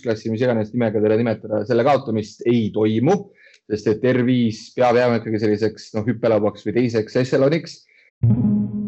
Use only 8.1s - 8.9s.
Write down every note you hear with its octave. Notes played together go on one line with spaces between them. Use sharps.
A#2
G#3
B3
G#3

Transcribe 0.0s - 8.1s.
klassi, mis iganes nimega teda nimetada, selle kaotamist ei toimu, sest et R5 peab jääma ikkagi selliseks noh, hüppelauaks või teiseks ešeloniks